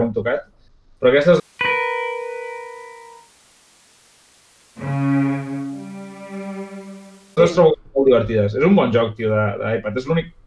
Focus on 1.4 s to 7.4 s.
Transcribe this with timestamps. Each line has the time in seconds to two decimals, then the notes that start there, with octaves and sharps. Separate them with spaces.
1.61 A#4 B4
4.79 C#3
5.74 G3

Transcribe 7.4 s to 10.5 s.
dues trobo molt divertides. És un bon joc, tio, de- d'iPad. És l'únic,